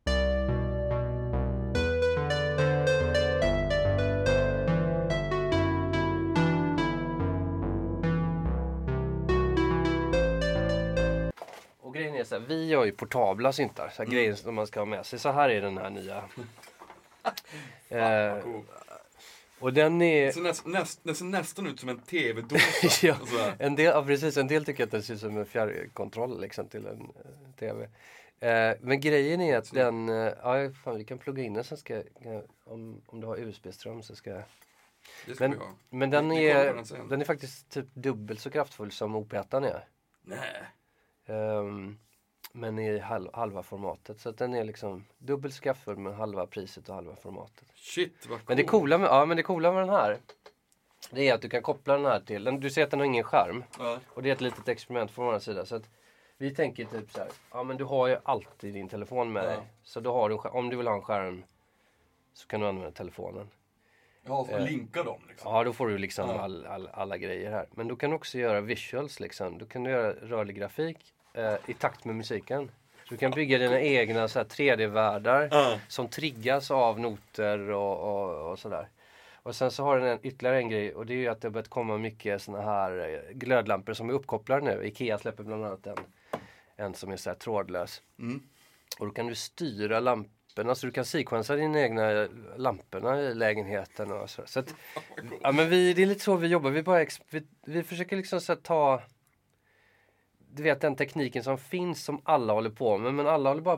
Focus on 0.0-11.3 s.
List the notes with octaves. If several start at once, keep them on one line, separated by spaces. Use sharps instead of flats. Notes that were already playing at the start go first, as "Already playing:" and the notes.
C2 D5
B2
B2
C2
E2 B4
B4
D3
D5
D3 C5
C5
E2
D5
G1 E5
D5
G2
B4
G1 C5
E3
G1 E5
F#4
F#2 E4
G1 E4
E3 D4
G1 E4
F#2
G1
E3
C2
C3
C2 F#4
E4
E3
E4
A1 C5
D5
A2
D5
A1 C5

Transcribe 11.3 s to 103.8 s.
Och grejen är så här, vi har ju portabla syntar, så här, grejer som man ska ha med sig. Så här är den här nya. eh, Cool. och den är... Ser, näst, näst, ser nästan ut som en tv-dosa. ja, så här. en del, ja, precis. En del tycker att den ser ut som en fjärrkontroll liksom, till en eh, TV. Eh, men grejen är att den, eh, ja fan vi kan plugga in den sen ska jag, om, om du har USB-ström så ska jag. Men, men den är, den den är faktiskt typ dubbelt så kraftfull som OP1 är. Nej. Ehm, men i halv, halva formatet. Så att den är liksom dubbelt så kraftfull men halva priset och halva formatet. Shit vad coolt. Men det coola med, ja, men det coola med den här det är att du kan koppla den här till, den, du ser att den har ingen skärm. Ja. Och det är ett litet experiment från vår sida. Så att vi tänker typ så här, ja men du har ju alltid din telefon med Ja. dig. Så då har du, om du vill ha en skärm så kan du använda telefonen. Ja, för Eh. linka dem liksom. Ja, då får du liksom Ja. all, all, alla grejer här. Men du kan också göra visuals liksom. Du kan göra rörlig grafik eh, i takt med musiken. Så du kan bygga dina egna så här, 3D-världar Ja. som triggas av noter och, och, och sådär. Och sen så har den en, ytterligare en grej och det är ju att det har börjat komma mycket såna här eh, glödlampor som är uppkopplade nu. Ikea släpper bland annat en, en som är så här trådlös. Mm. Och då kan du styra lamporna så du kan sequensa dina egna lamporna i lägenheten och så. så att, ja men vi, det är lite så vi jobbar. Vi, bara vi, vi försöker liksom så ta du vet den tekniken som finns som alla håller på med men alla håller bara